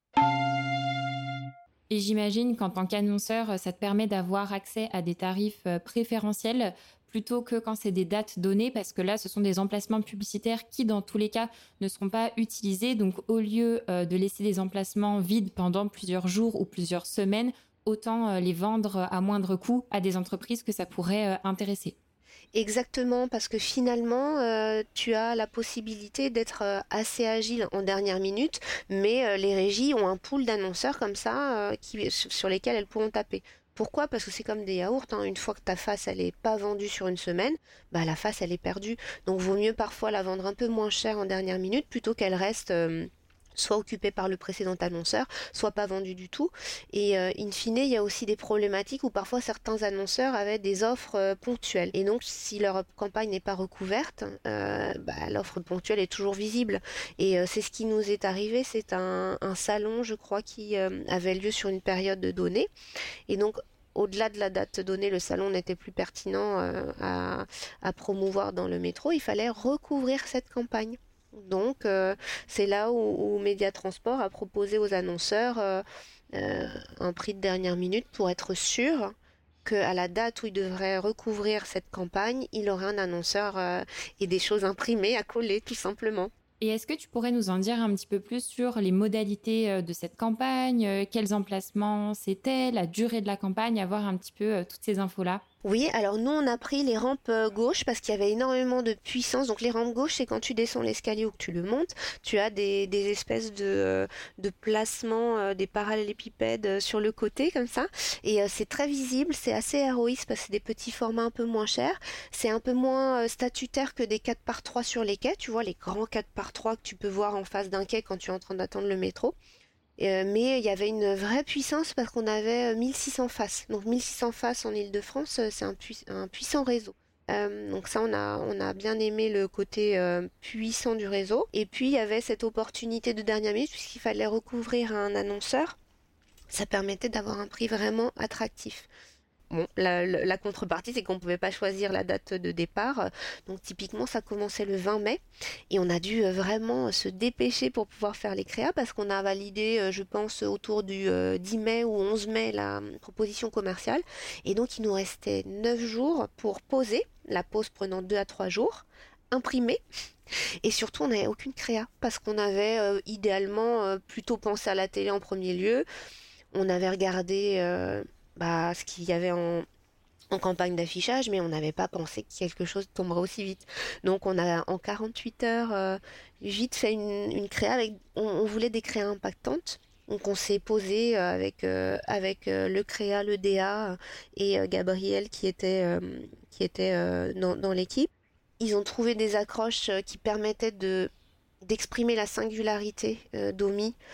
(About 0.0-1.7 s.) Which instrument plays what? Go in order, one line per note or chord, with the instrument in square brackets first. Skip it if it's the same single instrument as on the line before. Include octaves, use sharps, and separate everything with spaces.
[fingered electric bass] C3 C#4 [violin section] F5 [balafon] A5